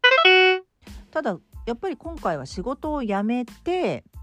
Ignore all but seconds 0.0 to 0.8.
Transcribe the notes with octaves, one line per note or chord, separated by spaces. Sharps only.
B4
C5
E5
F#4